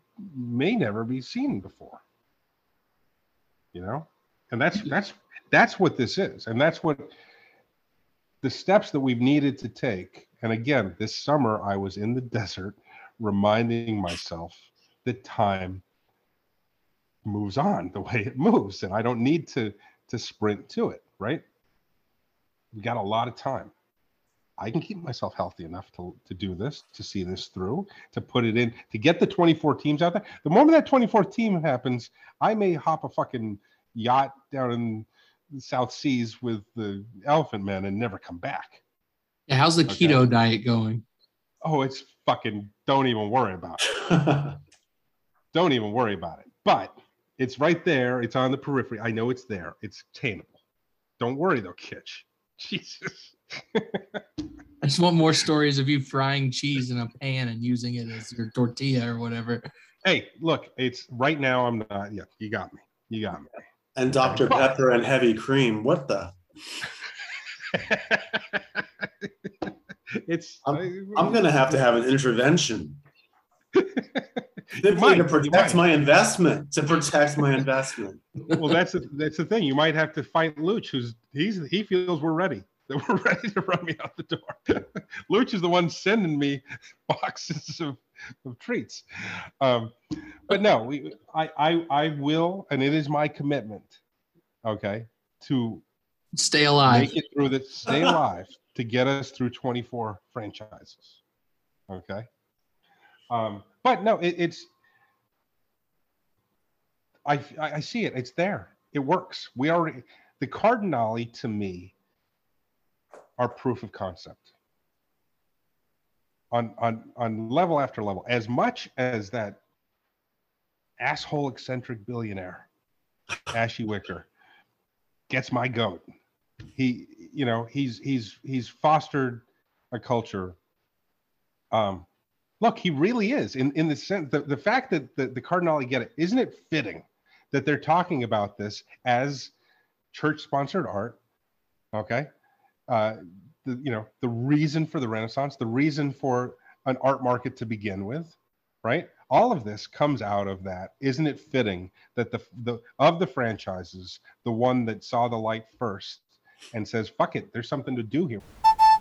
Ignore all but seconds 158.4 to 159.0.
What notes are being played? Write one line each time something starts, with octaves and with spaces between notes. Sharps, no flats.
A5
A5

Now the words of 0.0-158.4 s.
may never be seen before you know? And that's that's that's what this is. And that's what the steps that we've needed to take. And again this summer i was in the desert reminding myself that time moves on the way it moves and i don't need to to sprint to it right we got a lot of time i can keep myself healthy enough to, to do this to see this through to put it in to get the 24 teams out there the moment that 24th team happens i may hop a fucking yacht down in the south seas with the elephant men and never come back Yeah, how's the Okay. keto diet going? oh it's fucking don't even worry about it don't even worry about it. But it's right there. It's on the periphery. I know it's there. It's attainable. Don't worry though, Kitch. Jesus. I just want more stories of you frying cheese in a pan and using it as your tortilla or whatever. Hey, look, it's right now. I'm not. Yeah, you got me. You got me. and Dr. Pepper and heavy cream. What the? it's. I'm gonna have to have an intervention. Simply might, to protect my investment. To protect my investment. well, that's the, that's the thing. You might have to fight Luch, who's he's he feels we're ready. That we're ready to run me out the door. Luch is the one sending me boxes of, of treats. Um, but no, we I, I I will, and it is my commitment, okay, to Stay alive. make it through the stay alive to get us through 24 franchises. Okay. Um, but no, it, it's I, I see it. It's there. It works. We already the Cardinali to me are proof of concept. On on on level after level, as much as that asshole eccentric billionaire, Ashy Wicker, gets my goat. He, you know, he's he's he's fostered a culture. Um, look, he really is in in the sense the, the fact that the, the get it, isn't it fitting that they're talking about this as church sponsored art? Okay. Uh, the, you know, the reason for the Renaissance, the reason for an art market to begin with, right? All of this comes out of that. Isn't it fitting that the, the of the franchises, the one that saw the light first and says, fuck it, there's something to do here.